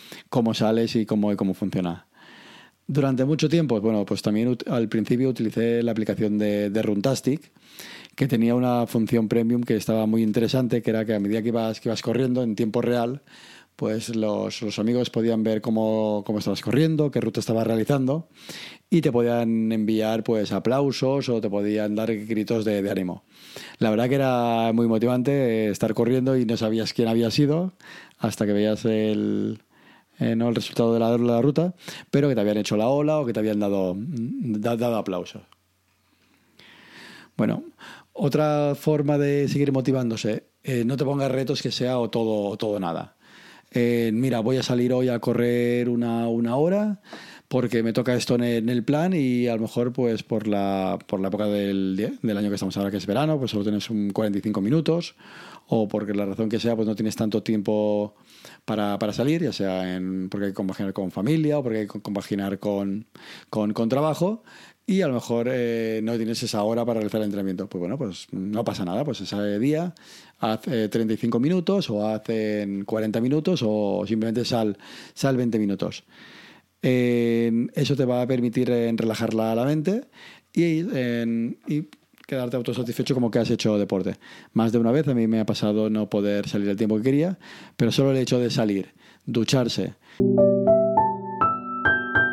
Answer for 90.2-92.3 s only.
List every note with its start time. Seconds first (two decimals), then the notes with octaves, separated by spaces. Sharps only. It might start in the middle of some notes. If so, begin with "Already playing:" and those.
Already playing: B2 G3
90.38 D5
90.67 E5
90.97 A5
91.41 E6
91.85 G6
92.15 G6